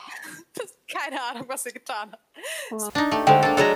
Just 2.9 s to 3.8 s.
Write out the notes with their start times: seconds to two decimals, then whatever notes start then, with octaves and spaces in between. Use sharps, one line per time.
2.95 D4 D#4
3.11 A3 G4
3.27 D3 G#3 A3 C5 G5
3.43 A#3 D4 A4
3.57 F#3 G#3 D4 A4 A#5